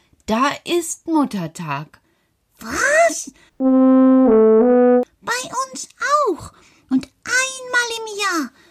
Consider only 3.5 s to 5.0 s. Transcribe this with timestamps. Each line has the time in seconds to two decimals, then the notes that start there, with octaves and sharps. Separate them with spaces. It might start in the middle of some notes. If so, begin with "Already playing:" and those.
3.61 C4
4.28 A3
4.61 B3